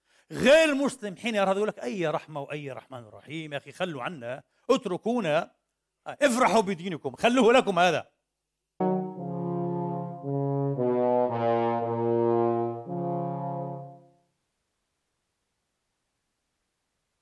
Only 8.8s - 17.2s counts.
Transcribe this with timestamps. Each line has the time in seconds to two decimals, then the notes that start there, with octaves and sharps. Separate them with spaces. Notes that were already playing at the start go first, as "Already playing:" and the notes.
Already playing: D#3 F#3
9.17 C#3 F3
10.23 C#3
10.76 B2
11.28 A#2
11.82 A#2
12.87 C#3 F3